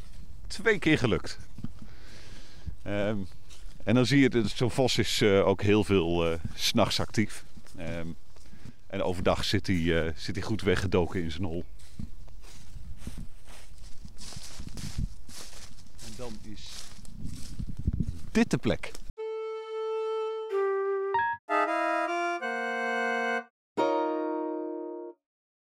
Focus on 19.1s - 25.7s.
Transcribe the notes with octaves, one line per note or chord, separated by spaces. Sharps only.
A4
G4
A#5 G#6
D#4 G#4 E5 F5 A5
E4 D#5 F5
F4 D6 F6
A#3 C5 F#5 F#6
D#4 F4 A#4 C#5 D#5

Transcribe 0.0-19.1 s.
twee keer gelukt. Um, en dan zie je dat zo'n vos is uh, ook heel veel uh, s'nachts actief. Um, en overdag zit hij, uh, zit hij goed weggedoken in zijn hol. En dan is dit de plek.